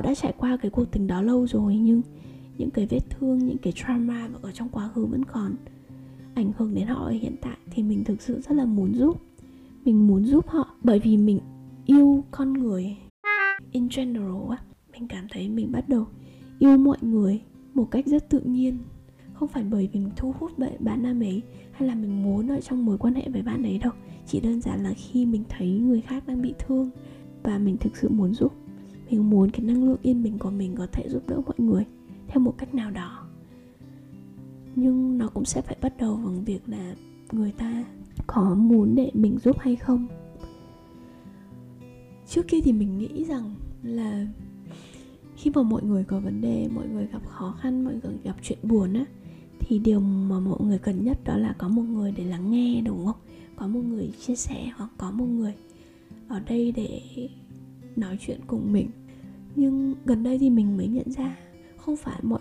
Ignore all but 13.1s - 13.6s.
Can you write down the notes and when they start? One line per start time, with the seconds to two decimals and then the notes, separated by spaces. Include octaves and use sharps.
13.25 G#4
13.38 G4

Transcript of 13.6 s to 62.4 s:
in general á. Mình cảm thấy mình bắt đầu yêu mọi người một cách rất tự nhiên. Không phải bởi vì mình thu hút bởi bạn nam ấy hay là mình muốn ở trong mối quan hệ với bạn ấy đâu. Chỉ đơn giản là khi mình thấy người khác đang bị thương và mình thực sự muốn giúp. Mình muốn cái năng lượng yên bình của mình có thể giúp đỡ mọi người theo một cách nào đó. Nhưng nó cũng sẽ phải bắt đầu bằng việc là người ta có muốn để mình giúp hay không. Trước kia thì mình nghĩ rằng là khi mà mọi người có vấn đề, mọi người gặp khó khăn, mọi người gặp chuyện buồn á, thì điều mà mọi người cần nhất đó là có một người để lắng nghe, đúng không? Có một người chia sẻ hoặc có một người ở đây để nói chuyện cùng mình. Nhưng gần đây thì mình mới nhận ra không phải mọi